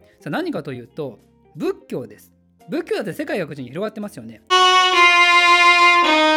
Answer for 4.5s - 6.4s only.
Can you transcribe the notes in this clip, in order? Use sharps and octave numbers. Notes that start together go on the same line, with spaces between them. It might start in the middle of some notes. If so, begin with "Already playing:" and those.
Already playing: F#4
F4
D#4